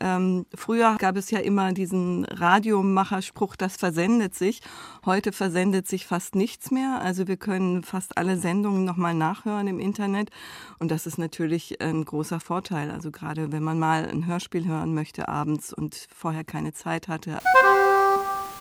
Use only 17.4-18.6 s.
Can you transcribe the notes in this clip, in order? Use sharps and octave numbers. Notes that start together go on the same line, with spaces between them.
F#5
C5
G4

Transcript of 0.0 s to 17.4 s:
ähm, früher gab es ja immer diesen Radiomacherspruch, das versendet sich. Heute versendet sich fast nichts mehr. Also wir können fast alle Sendungen nochmal nachhören im Internet. Und das ist natürlich ein großer Vorteil. Also gerade wenn man mal ein Hörspiel hören möchte abends und vorher keine Zeit hatte,